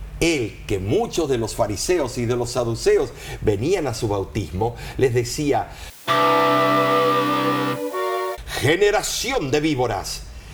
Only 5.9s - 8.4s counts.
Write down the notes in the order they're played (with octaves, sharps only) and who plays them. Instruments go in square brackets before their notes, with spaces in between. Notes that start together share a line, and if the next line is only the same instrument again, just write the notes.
[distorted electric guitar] C2 [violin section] D4 B4 [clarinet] E5 [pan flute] D6
[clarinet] F#4 [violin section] A#4 D5 F5